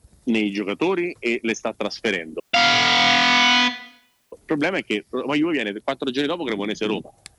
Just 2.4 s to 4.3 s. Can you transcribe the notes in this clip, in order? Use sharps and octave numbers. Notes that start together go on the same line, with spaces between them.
B3 F5